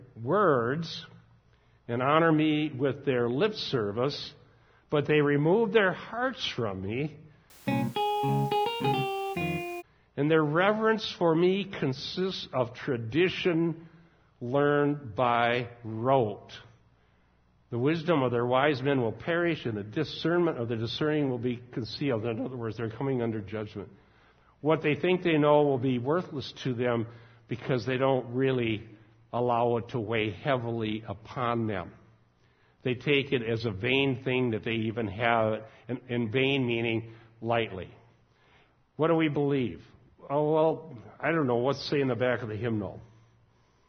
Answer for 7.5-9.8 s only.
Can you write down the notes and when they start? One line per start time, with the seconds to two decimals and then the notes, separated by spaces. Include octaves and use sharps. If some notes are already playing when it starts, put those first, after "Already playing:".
7.67 C2 A#2 C#4
7.96 G#4
8.23 C#3
8.28 C#2
8.52 G#4
8.66 A#4
8.80 C#2 C3 D#3 G#4
8.94 G4
9.36 F2 D#3 F4